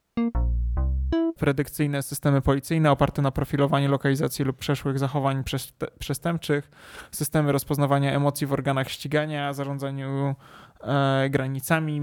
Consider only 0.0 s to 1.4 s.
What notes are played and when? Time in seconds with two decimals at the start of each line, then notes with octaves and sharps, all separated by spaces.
0.17 A#3
0.35 A#1
0.77 C2
1.12 E4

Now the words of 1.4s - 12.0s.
predykcyjne systemy policyjne oparte na profilowaniu lokalizacji lub przeszłych zachowań przestępczych, systemy rozpoznawania emocji w organach ścigania, zarządzaniu e, granicami To,